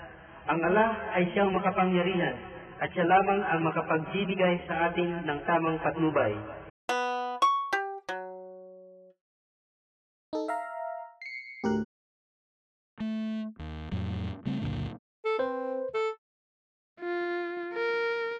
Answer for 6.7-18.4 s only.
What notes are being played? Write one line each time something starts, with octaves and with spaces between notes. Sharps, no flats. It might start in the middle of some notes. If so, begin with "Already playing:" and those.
B3
C#6
G4
F#3
D#4 A4
E5 F5 A#5
C7 C#7
D2 A2 G4 A#4 F#6
A3
D#2
F2 A2 F#3
C#3 G3 A3 C4
C#2 F#2 A#2 D3
A4
C4 B4 C5
A4
F4
A#4